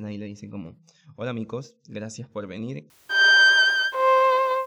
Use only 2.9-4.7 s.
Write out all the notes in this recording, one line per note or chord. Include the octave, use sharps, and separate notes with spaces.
G6
C5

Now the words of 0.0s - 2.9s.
Knight le dice como, hola amigos, gracias por venir.